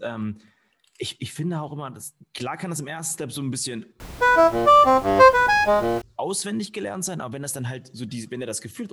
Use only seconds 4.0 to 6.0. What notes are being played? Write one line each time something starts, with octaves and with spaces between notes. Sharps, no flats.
B4
E4
A#2
D5
C4
G2
C5
B4
G#5
G#3
A#2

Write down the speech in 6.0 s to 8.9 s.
auswendig gelernt sein, aber wenn das dann halt so die, wenn er das Gefühl hat,